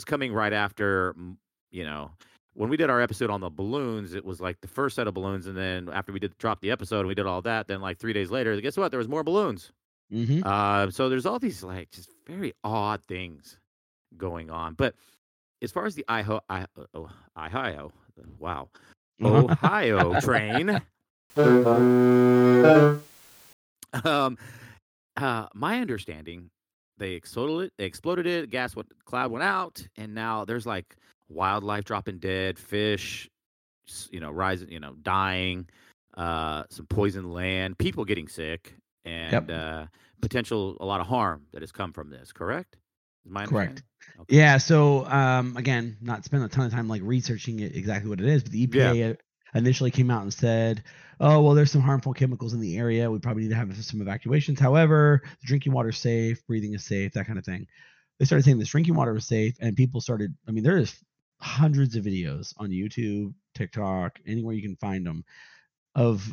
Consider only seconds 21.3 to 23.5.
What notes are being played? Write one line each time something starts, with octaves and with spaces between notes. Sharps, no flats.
D3
B2
A#2
B2
D#3
D3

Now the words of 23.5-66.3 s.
um, uh, my understanding, they exploded it. They exploded it. Gas went, cloud went out, and now there's like wildlife dropping dead, fish, you know, rising, you know, dying, uh, some poisoned land, people getting sick, and uh, potential a lot of harm that has come from this. Correct? Correct. Okay. Yeah. So um, again, not spend a ton of time like researching it exactly what it is, but the EPA uh initially came out and said, "Oh, well, there's some harmful chemicals in the area. We probably need to have some evacuations. However, the drinking water is safe, breathing is safe, that kind of thing." They started saying this drinking water was safe, and people started. I mean, there is hundreds of videos on YouTube, TikTok, anywhere you can find them of